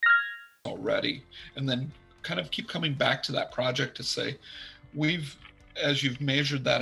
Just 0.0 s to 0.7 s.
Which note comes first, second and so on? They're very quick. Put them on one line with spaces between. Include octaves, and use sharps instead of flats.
A#6 F6 G#6